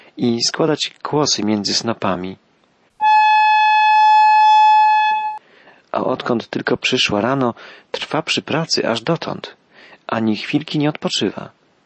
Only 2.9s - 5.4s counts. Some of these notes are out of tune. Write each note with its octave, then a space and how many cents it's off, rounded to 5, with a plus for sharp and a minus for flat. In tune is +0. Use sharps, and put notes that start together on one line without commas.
A5 -45